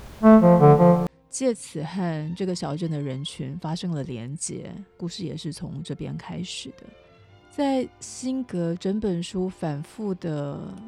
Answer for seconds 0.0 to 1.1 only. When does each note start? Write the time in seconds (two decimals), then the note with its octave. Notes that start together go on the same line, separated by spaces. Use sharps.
0.23 A3
0.42 F3
0.60 D3
0.79 F3